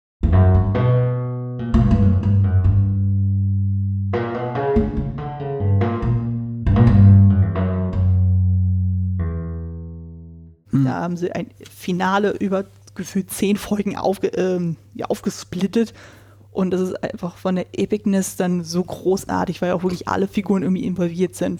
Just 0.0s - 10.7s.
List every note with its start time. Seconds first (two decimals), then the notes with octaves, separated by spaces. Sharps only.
0.23 E2
0.33 F#2
0.54 G2
0.75 B2
1.59 A#2
1.74 A#2
1.80 G2
1.91 G2
2.02 F#2
2.23 G2
2.44 F#2
2.64 G2
4.13 A#2
4.34 B2
4.55 C#3
4.76 D3
4.97 C#3
5.18 D3
5.40 C#3
5.60 G2
5.81 A#2
6.02 A#2
6.66 G2
6.76 A#2
6.87 G2
7.30 F#2
7.42 E2
7.55 F#2
7.93 F#2
9.19 E2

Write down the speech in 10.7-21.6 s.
Mhm. Da haben sie ein Finale über gefühlt zehn Folgen aufge, ähm, ja, aufgesplittet. Und das ist einfach von der Epicness dann so großartig, weil auch wirklich alle Figuren irgendwie involviert sind.